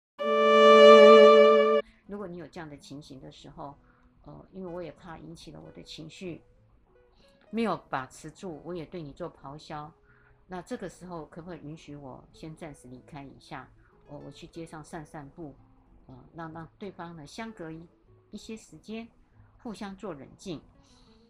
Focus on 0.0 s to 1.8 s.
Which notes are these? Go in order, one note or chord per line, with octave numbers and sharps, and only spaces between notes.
A3 D5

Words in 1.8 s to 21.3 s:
如果你有这样的情形的时候，呃，因为我也怕引起了我的情绪，没有把持住，我也对你做咆哮，那这个时候可不可以允许我先暂时离开一下？我我去街上散散步，呃，让让对方呢相隔一一些时间，互相做冷静。